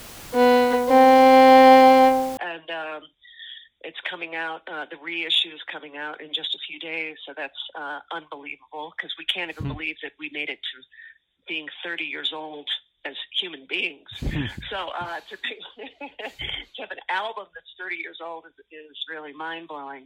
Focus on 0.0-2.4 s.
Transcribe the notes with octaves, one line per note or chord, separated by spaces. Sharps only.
B3
C4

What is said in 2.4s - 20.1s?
and um, it's coming out. Uh, the reissue is coming out in just a few days, so that's uh, unbelievable because we can't even Hmm. believe that we made it to being 30 years old as human beings. so uh, to, be, to have an album that's 30 years old is, is really mind blowing.